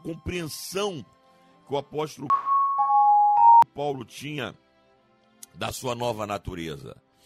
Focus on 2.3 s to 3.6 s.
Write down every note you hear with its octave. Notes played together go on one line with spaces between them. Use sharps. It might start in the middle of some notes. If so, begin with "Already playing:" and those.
Already playing: C#6
G#5
A#5